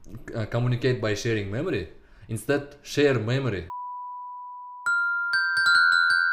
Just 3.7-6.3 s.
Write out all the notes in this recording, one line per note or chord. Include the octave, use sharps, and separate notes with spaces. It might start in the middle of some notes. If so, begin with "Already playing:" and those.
Already playing: B5
F6
G6
G6
F6
F#6
F6
G6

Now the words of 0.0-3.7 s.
uh, communicate by sharing memory. Instead share memory